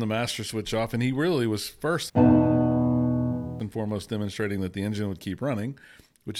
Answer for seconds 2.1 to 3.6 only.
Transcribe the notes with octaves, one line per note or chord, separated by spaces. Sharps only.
E2 B2 D#4 A5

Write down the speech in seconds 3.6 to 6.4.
and foremost demonstrating that the engine would keep running, which